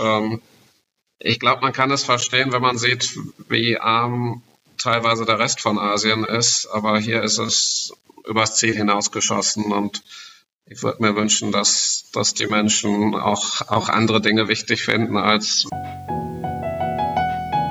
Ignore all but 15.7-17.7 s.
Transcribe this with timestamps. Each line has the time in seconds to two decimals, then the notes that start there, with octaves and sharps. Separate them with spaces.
15.72 F#1 F#5
16.08 E2 B2 A#3 G#5
16.44 F#1 F#5
16.63 E5
16.80 E2 B2 A#3 F#5
16.98 G#5
17.16 E1 F#5
17.52 C#3 E3 A#3 G#5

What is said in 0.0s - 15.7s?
Ähm, ich glaube, man kann es verstehen, wenn man sieht, wie arm teilweise der Rest von Asien ist. Aber hier ist es übers Ziel hinausgeschossen und ich würde mir wünschen, dass, dass die Menschen auch, auch andere Dinge wichtig finden, als